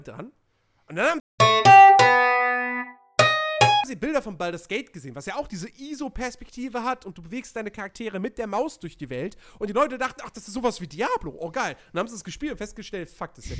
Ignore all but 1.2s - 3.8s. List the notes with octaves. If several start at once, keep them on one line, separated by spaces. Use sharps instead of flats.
A3
G4
B3
D#5
G#5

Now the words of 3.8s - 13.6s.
sie Bilder von Baldur's Gate gesehen, was ja auch diese ISO-Perspektive hat und du bewegst deine Charaktere mit der Maus durch die Welt. Und die Leute dachten, ach, das ist sowas wie Diablo. Oh, geil. Und dann haben sie es gespielt und festgestellt, fuck, das ist ja